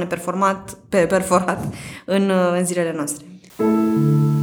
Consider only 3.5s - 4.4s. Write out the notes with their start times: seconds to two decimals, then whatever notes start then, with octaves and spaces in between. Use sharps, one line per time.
3.59 A3 E4 A4
3.96 D3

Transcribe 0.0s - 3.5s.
neperformat, perforat în, în zilele noastre.